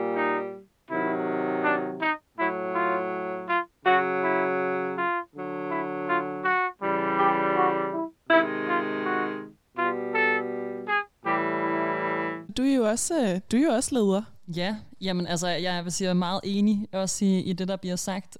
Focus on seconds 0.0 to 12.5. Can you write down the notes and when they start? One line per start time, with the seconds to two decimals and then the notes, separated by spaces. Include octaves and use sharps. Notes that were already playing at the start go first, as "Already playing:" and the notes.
Already playing: A#2 G3
0.16 D#4
0.89 C3 D#3 F#3 E4
1.64 D4
2.01 D#4
2.37 A2 F#3 E4
2.74 F4
3.48 F4
3.85 C#3 F#3 F#4
4.23 E4
4.97 F4
5.34 D3 F#3
5.71 E4
6.07 F4
6.44 F#4
6.82 C#3 E3 G3
7.18 G4
7.55 F#4
7.93 E4
8.29 C3 D#3 G#3 E4
8.67 F4
9.04 F#4
9.77 B2 G3 F4
10.14 A4
10.88 G#4
11.25 A2 E3 G3 G4
11.63 E4